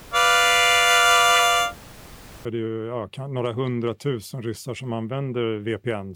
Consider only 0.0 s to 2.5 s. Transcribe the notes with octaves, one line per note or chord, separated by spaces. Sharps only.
B4 D5 F5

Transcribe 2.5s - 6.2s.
är det ju ja, några hundratusen ryssar som använder VPN